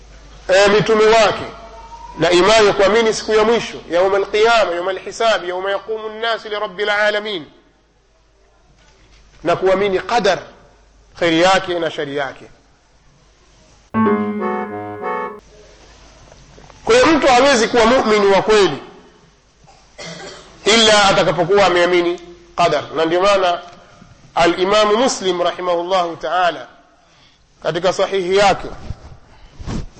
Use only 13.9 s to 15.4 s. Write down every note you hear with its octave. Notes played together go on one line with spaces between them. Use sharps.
A3
G#2 G#3
F#3 B3 F#4 A4
G#2
F#3 B3 F#4 A4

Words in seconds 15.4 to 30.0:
kwa hiyo mtu hawezi kuwa mumini wa kweli ila atakapokuwa ameamini qadar na ndio maana alimamu muslim rahimahullahu taala katika sahihi yake